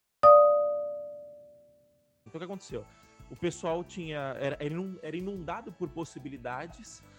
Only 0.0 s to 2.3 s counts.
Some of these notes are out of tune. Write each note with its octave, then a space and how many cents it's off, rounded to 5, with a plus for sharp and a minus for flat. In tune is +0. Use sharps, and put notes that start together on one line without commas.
D5 +0 F5 +0 D#6 +0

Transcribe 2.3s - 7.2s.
Então o que aconteceu? O pessoal tinha era inundado por possibilidades,